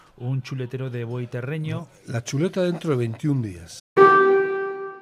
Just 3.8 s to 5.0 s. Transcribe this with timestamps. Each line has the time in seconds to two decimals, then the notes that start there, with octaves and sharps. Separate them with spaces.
3.97 G4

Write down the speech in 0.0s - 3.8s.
un chuletero de buey terreño, La chuleta dentro de 21 días.